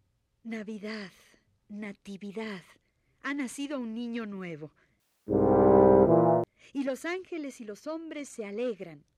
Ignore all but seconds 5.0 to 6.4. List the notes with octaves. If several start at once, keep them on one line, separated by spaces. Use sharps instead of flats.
C2 G#2 G3
A#2 E3